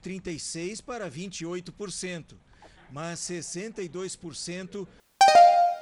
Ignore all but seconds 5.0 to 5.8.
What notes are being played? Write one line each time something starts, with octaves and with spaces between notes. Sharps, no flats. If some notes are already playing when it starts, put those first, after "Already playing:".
G5
D#5
F5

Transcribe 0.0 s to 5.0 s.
36% para 28%. Mas 62%